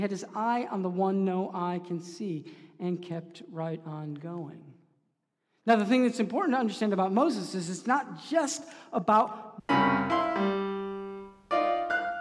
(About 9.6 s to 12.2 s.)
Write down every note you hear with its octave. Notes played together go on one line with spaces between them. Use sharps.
C2 F#2 C#3 C#4 B5
E4 F5 C6
G3
D#4 F4 D5
F5 F#6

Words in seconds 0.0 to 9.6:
had his eye on the one no eye can see and kept right on going. Now, the thing that's important to understand about Moses is it's not just about